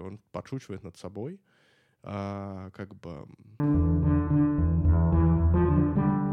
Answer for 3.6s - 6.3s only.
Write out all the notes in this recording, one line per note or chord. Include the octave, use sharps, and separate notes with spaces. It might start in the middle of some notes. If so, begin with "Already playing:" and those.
Already playing: D3
E2
D3
D3
E2
E2
E2 E3
E2
F3
D3
D3 G3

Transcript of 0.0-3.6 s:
Он подшучивает над собой. А, как бы